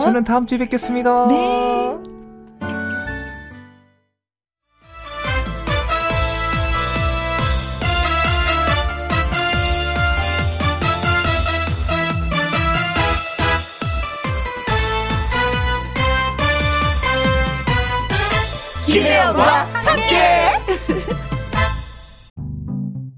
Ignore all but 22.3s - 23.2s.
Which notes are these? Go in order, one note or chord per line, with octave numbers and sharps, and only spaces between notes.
G1 D2 B2
C#3 G3 B3
C3